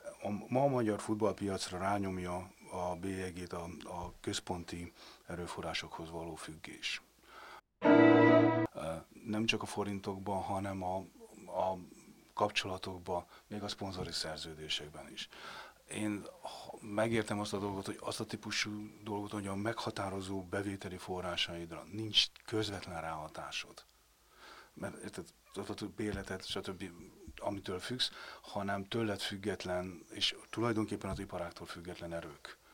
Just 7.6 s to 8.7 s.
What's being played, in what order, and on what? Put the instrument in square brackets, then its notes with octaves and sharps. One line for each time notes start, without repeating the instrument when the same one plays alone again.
[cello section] A#2 B3 E4 [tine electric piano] D4 A#4